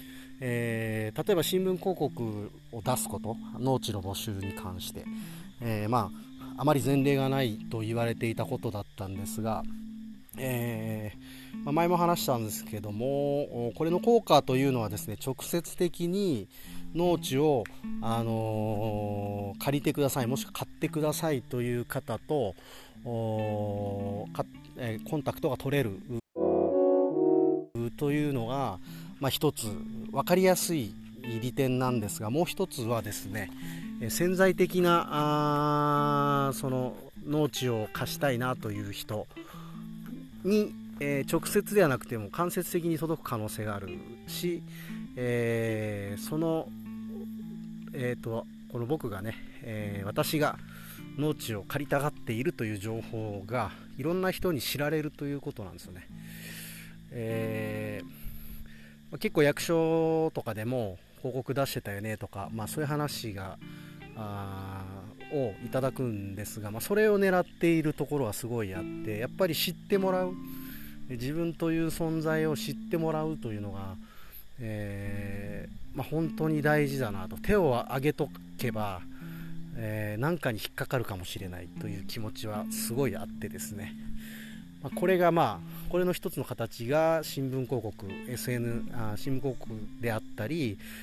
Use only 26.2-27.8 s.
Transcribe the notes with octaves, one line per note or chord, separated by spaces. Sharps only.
F2 G#3 E4 F#4 B4 C#5
C#4 D4 F#4 B4 C#5
D#3 E4 F#4